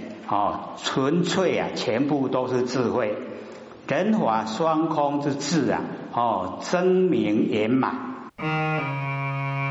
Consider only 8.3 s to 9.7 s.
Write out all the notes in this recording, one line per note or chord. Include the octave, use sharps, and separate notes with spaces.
D#3
C#3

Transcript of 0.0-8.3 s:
哦，纯粹啊，全部都是智慧，人法双空之智啊！哦，真明圆满，